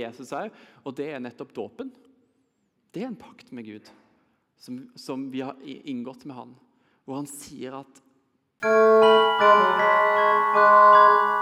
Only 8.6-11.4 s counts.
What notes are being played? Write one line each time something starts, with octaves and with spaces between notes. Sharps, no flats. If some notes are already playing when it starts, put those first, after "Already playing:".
A3 F6 G#6 D7
G#5 B5 F6 B6 F#7
G#3 A5 D6 F#6 A6 D7
F#3
G#3 A5 C#6 G#6 B6
A5 C#6 G#6
G#3 G#5 D6 F#6
B5 D6 G#6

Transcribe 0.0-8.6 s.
Jesus òg, og det er nettopp dåpen. Det er en pakt med Gud som, som vi har inngått med han, hvor han sier at